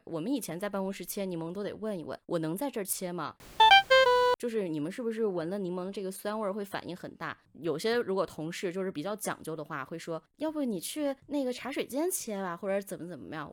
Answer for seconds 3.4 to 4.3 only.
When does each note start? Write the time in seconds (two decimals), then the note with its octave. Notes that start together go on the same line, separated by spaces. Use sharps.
3.60 A5
3.71 G5
3.91 C5
4.06 B4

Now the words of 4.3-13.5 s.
就是你们是不是闻了柠檬这个酸味会反应很大？有些如果同事就是比较讲究的话，会说要不你去那个茶水间切吧，或者怎么怎么样。